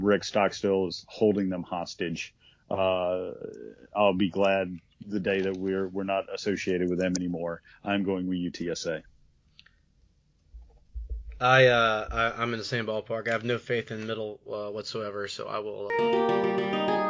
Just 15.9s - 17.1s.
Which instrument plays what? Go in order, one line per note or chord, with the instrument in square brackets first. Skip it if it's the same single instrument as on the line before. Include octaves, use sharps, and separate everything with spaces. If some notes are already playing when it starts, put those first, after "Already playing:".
Already playing: [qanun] A#4
A#3
G4
G3
G3
G3
D#4
G#4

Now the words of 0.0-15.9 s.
Rick Stockstill is holding them hostage. Uh, I'll be glad the day that we're, we're not associated with them anymore. I'm going with UTSA. I, uh, I I'm in the same ballpark. I have no faith in middle uh, whatsoever, so I will.